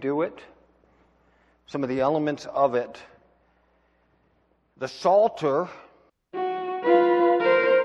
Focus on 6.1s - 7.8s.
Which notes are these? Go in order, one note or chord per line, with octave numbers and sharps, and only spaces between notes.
F#4
F4 B4
A#4 C5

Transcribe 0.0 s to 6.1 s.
do it, some of the elements of it. The Psalter